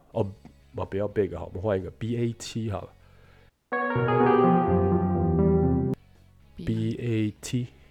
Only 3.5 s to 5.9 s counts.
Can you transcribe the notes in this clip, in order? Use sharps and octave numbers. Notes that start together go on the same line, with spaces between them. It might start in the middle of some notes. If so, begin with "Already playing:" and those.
B3 C#5
A#4
B2
G#4
B3
G4
F3
F#2
F3
E2
G3
C3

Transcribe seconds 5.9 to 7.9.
B A T。